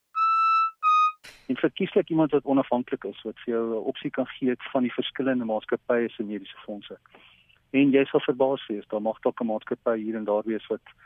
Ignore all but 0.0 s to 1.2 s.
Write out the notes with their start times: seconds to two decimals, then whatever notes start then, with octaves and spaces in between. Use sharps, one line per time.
0.17 E6
0.84 D#6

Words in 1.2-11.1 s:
En verkieslik iemand wat onafhanklik is wat vir jou opsie kan gee van die verskillende maatskappye se mediese fondse en jy sal verbaas wees daar mag dalk 'n maatskappy hier en daar wees wat